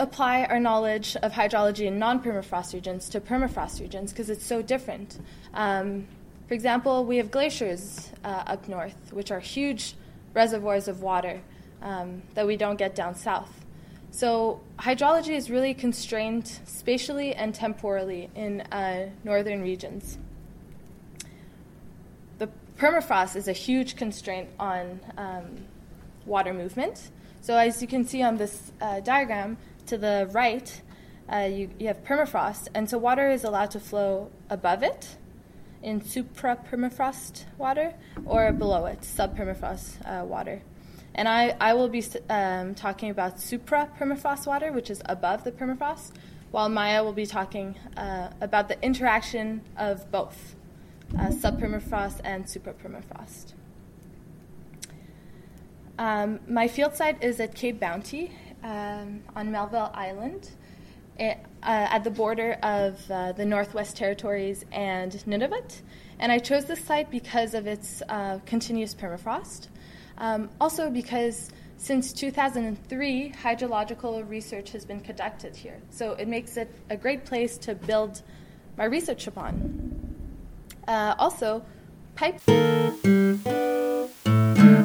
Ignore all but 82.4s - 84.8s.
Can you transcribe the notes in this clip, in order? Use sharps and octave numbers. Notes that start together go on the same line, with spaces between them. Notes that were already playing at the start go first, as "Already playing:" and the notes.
D#3 A#3 A4 A#4
G3
B3 D4
A2
D3 G#3 A3 D#4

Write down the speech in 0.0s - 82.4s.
apply our knowledge of hydrology in non permafrost regions to permafrost regions because it's so different. Um, for example, we have glaciers uh, up north, which are huge reservoirs of water um, that we don't get down south. So, hydrology is really constrained spatially and temporally in uh, northern regions. The permafrost is a huge constraint on um, water movement. So, as you can see on this uh, diagram, to the right, uh, you, you have permafrost, and so water is allowed to flow above it in suprapermafrost water or below it, subpermafrost uh, water. And I, I will be um, talking about suprapermafrost water, which is above the permafrost, while Maya will be talking uh, about the interaction of both uh, subpermafrost and suprapermafrost. Um, my field site is at Cape Bounty um, on Melville Island. It, uh, at the border of uh, the Northwest Territories and Nunavut. And I chose this site because of its uh, continuous permafrost. Um, also, because since 2003, hydrological research has been conducted here. So it makes it a great place to build my research upon. Uh, also, pipe